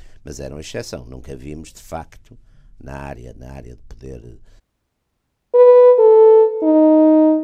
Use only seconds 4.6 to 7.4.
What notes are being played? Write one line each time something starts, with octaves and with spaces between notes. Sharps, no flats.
B4
A4
D#4